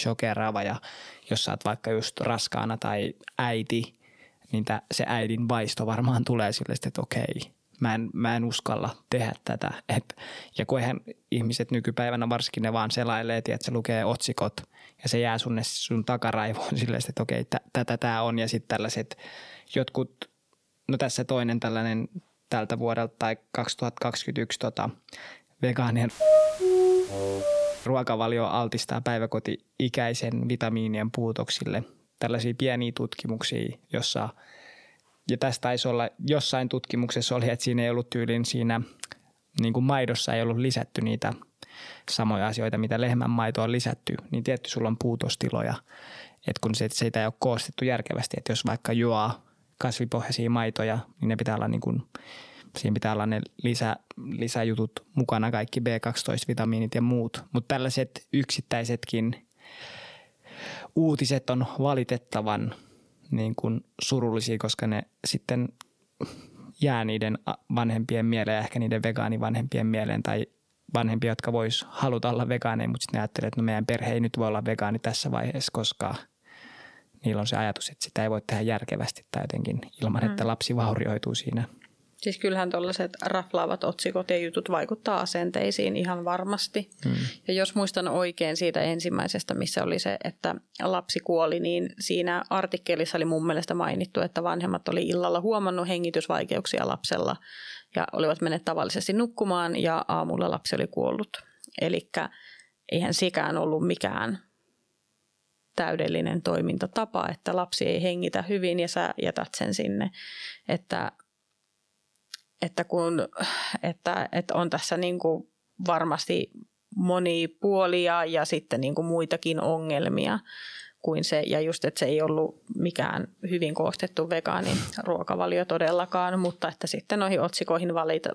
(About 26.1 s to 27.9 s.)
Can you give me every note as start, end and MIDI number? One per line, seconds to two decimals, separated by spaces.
26.21 26.51 75
26.61 27.00 66
27.08 27.40 43
27.41 27.71 74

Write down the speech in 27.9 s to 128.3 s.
ruokavalio altistaa päiväkoti-ikäisen vitamiinien puutoksille. Tällaisia pieniä tutkimuksia, jossa ja tästä taisi olla jossain tutkimuksessa oli, että siinä ei ollut tyylin siinä niin kuin maidossa ei ollut lisätty niitä samoja asioita, mitä lehmän maito on lisätty, niin tietty sulla on puutostiloja, että kun se, siitä ei ole koostettu järkevästi, että jos vaikka juo kasvipohjaisia maitoja, niin ne pitää olla niin kuin, siinä pitää olla ne lisä, lisäjutut mukana, kaikki B12-vitamiinit ja muut, mutta tällaiset yksittäisetkin uutiset on valitettavan niin kuin surullisia, koska ne sitten jää niiden vanhempien mieleen, ehkä niiden vegaanivanhempien mieleen tai vanhempia, jotka vois haluta olla vegaaneja, mutta sitten ne ajattelee, että no meidän perhe ei nyt voi olla vegaani tässä vaiheessa, koska niillä on se ajatus, että sitä ei voi tehdä järkevästi tai jotenkin ilman, mm. että lapsi vaurioituu siinä Siis kyllähän tuollaiset raflaavat otsikot ja jutut vaikuttaa asenteisiin ihan varmasti. Hmm. Ja jos muistan oikein siitä ensimmäisestä, missä oli se, että lapsi kuoli, niin siinä artikkelissa oli mun mielestä mainittu, että vanhemmat oli illalla huomannut hengitysvaikeuksia lapsella ja olivat menneet tavallisesti nukkumaan ja aamulla lapsi oli kuollut. Eli eihän sikään ollut mikään täydellinen toimintatapa, että lapsi ei hengitä hyvin ja sä jätät sen sinne. Että että, kun, että, että on tässä niin kuin varmasti monipuolia ja sitten niin kuin muitakin ongelmia kuin se, ja just, että se ei ollut mikään hyvin koostettu vegaani ruokavalio todellakaan, mutta että sitten noihin otsikoihin valita,